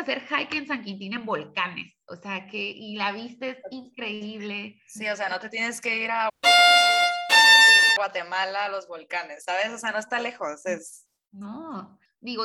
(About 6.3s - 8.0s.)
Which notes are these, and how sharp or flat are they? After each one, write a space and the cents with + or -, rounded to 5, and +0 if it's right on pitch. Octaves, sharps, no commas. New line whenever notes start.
F5 +15
A5 +35